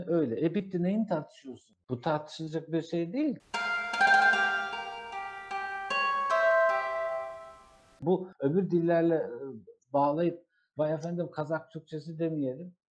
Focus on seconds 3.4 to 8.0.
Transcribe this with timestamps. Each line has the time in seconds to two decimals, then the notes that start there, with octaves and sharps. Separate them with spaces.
3.54 A#4 F5
3.93 A#4 F5
4.01 G5
4.07 F5
4.14 G5
4.22 F5
4.33 G4 F5
4.73 A#4
5.12 G4
5.51 G4
5.90 C#5
6.30 C5 E5
6.69 G4 E5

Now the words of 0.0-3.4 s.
Öyle. E bitti neyin tartışıyorsun? Bu tartışılacak bir şey değil.